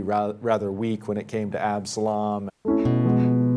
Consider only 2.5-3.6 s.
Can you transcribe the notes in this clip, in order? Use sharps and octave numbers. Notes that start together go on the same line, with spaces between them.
A3 C#4 E4
B2
F3 G#3 B3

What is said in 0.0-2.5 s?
ra- rather weak when it came to Absalom,